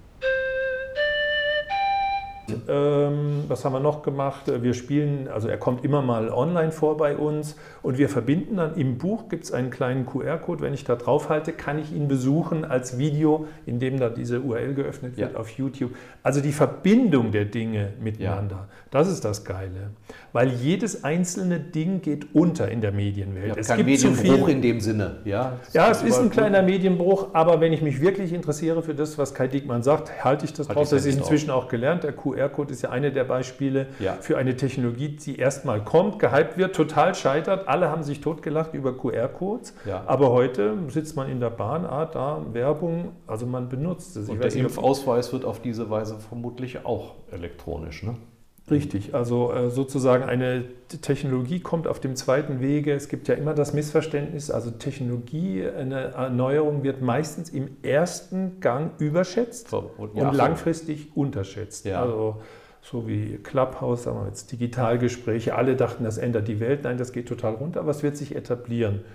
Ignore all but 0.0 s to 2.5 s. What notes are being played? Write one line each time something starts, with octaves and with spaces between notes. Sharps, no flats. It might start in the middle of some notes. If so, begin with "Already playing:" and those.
C5
D5
G5